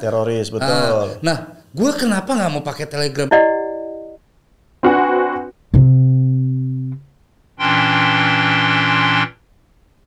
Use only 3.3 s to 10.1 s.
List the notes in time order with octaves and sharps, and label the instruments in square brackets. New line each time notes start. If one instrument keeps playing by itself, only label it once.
[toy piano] E4 G4 D5 D#5 F#5
[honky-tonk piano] C4 D4 F#4 B4 F#5 G#5
[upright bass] C3 C4
[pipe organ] A#2 E3 C#4 D4 G5 C6